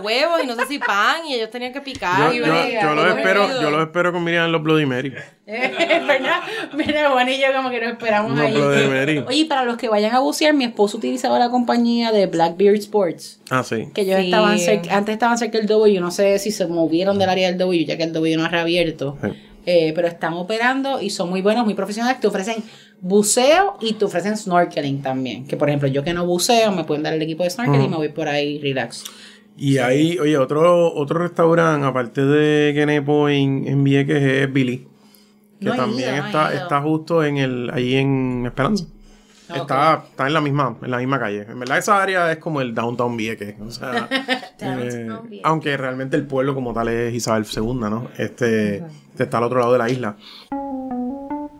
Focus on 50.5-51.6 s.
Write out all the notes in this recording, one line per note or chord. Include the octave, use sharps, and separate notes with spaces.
C#4
C4
B3
C#4
D4